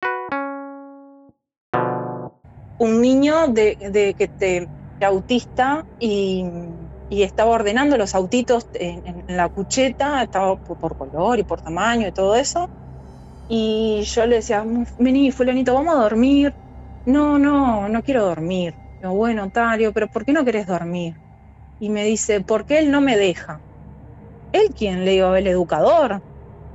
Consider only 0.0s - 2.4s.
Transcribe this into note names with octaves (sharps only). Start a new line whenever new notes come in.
F#4 B4
C#4
B2 D3 F3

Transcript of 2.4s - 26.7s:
un niño de, de que te de autista y, y estaba ordenando los autitos en, la cucheta, estaba por, color y por tamaño y todo eso. Y yo le decía, vení, fulanito, vamos a dormir. No, no, no quiero dormir. Digo, bueno, tal, digo, pero ¿por qué no querés dormir? Y me dice, porque él no me deja. ¿Él quién? Le digo, el educador.